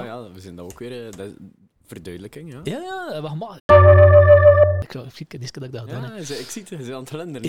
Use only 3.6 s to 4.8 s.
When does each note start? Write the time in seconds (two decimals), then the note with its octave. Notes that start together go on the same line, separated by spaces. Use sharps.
3.69 F#2 D5 D6 A6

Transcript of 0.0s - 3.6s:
Ah, ja, we zijn dat ook weer. Eh, dat verduidelijking, ja. Ja, ja, wacht maar.